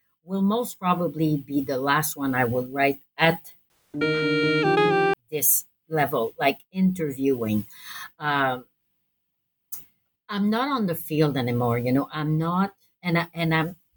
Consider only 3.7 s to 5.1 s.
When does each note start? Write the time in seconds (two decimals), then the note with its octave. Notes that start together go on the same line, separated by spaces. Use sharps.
3.94 D3
4.01 D#3 A#4
4.22 D3
4.43 D#3
4.63 F3 G4
4.77 G#4
4.85 F3
4.91 G4